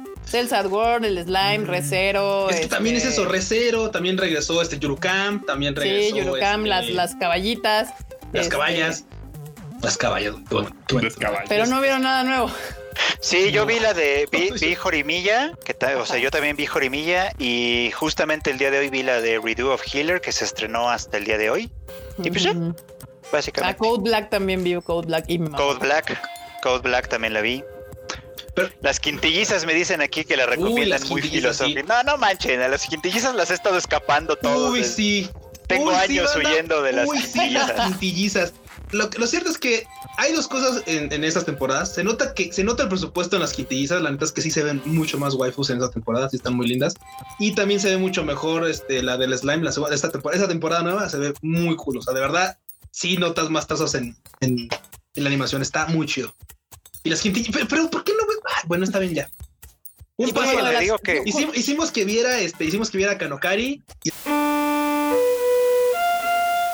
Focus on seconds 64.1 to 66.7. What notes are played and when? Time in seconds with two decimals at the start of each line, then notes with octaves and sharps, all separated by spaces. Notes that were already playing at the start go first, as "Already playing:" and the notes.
64.27 D4
65.11 B4
65.39 B4
65.96 F5
66.23 F5